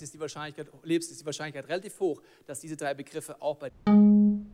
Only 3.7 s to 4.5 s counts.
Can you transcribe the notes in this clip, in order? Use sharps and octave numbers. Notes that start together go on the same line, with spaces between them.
G#3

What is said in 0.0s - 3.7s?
ist die Wahrscheinlichkeit, lebst, ist die Wahrscheinlichkeit relativ hoch, dass diese drei Begriffe auch bei